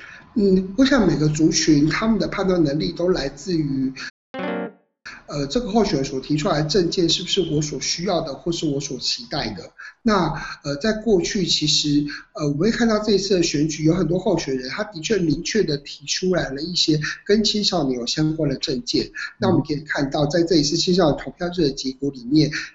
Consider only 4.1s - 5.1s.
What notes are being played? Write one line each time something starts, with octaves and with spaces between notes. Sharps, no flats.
F#3 A#3 C4 D4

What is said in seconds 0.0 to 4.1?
嗯，我想每个族群他们的判断能力都来自于，